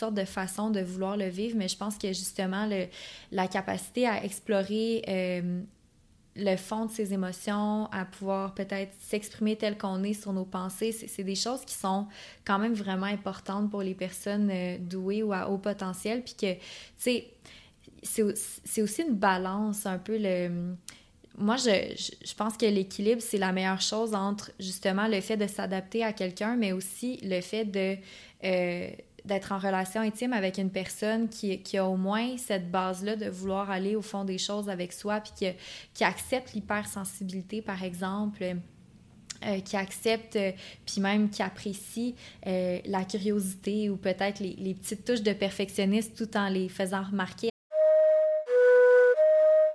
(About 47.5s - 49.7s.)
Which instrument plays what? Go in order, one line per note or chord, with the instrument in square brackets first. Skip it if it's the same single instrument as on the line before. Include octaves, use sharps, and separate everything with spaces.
[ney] D#5
B4
D#5